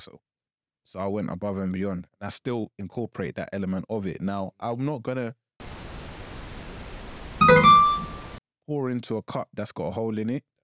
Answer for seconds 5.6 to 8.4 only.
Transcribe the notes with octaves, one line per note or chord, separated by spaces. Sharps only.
D#6
B4
C6
D6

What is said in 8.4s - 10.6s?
pour into a cup that's got a hole in it.